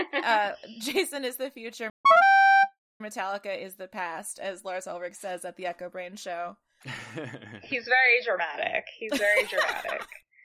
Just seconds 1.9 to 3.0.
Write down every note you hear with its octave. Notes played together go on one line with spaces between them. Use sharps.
C#6
E5
F5
G5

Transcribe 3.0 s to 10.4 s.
Metallica is the past, as Lars Ulrich says at the Echobrain show. He's very dramatic. He's very dramatic.